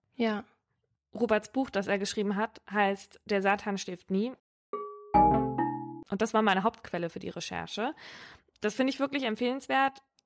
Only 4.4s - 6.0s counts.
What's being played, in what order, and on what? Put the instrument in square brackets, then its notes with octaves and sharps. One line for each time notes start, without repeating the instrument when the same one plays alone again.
[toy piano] G#4
[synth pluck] B1 D#3 G3 [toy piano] G#5
[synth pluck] C3 A3
[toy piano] D4 E4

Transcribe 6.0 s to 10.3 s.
Und das war meine Hauptquelle für die Recherche. Das finde ich wirklich empfehlenswert,